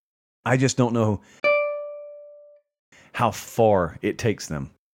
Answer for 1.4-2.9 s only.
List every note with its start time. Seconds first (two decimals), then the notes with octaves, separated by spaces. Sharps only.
1.44 D5